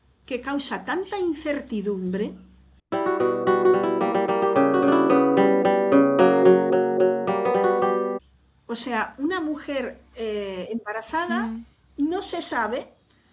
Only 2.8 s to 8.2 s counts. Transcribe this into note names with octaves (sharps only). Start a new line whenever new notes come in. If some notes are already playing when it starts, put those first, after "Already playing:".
G3 E4
F#4
B2 F#4
G3 F#4
F#4
G3
E4
G3 A#3
G3
G3 A#3
G4
C#3 G4
F#4
C#3
D4 E4
C#3 B3
G3
G3
C#3
F#3 A#3
F#3
F#3
F#3
G3 A#3
B3
G3
F#4
G3 G4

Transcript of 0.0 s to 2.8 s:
que causa tanta incertidumbre.